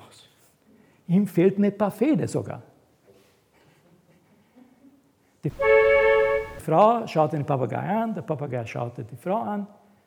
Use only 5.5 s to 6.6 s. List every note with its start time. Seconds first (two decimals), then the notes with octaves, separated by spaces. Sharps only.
5.60 A4 C#5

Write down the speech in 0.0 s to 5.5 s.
aus. Ihm fehlt eine paar Fäden sogar. Die